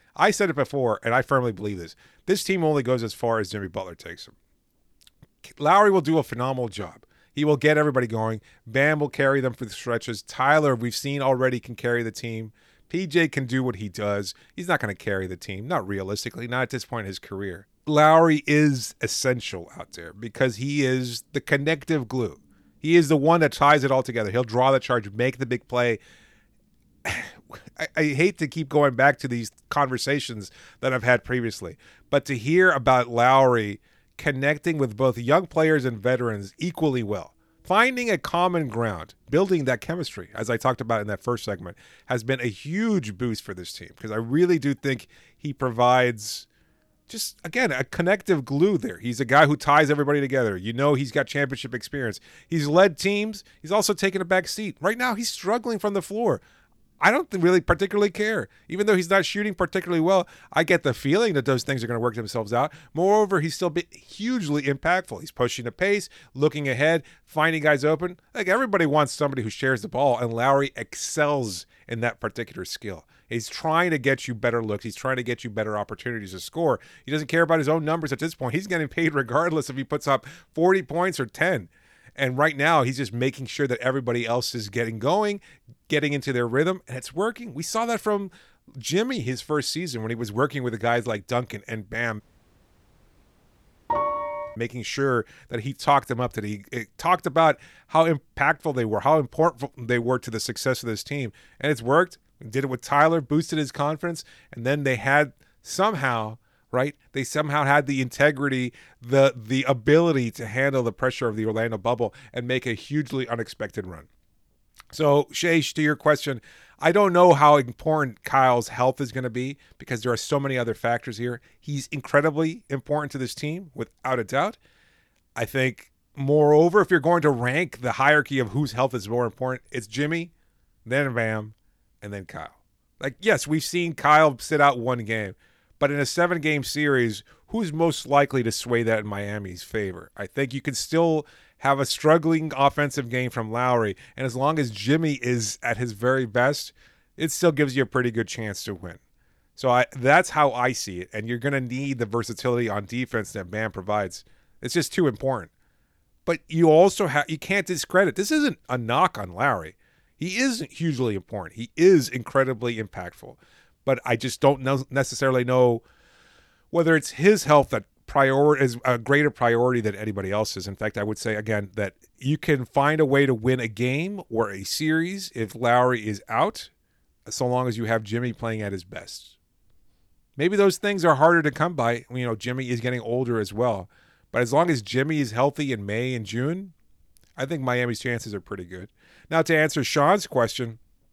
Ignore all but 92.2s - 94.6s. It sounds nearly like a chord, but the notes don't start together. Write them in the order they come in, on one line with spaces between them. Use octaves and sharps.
A#5 D5 C#6